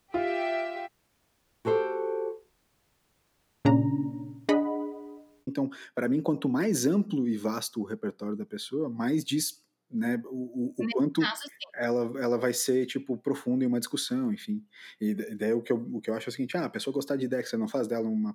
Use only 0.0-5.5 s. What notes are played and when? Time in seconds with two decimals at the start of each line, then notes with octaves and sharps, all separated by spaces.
0.14 F4 G4 E5
1.65 F#4 G4 A4 C5
3.65 A#2 C#3 C#4 D4 A#5
4.49 D4 G#4 D#5 F#5 B5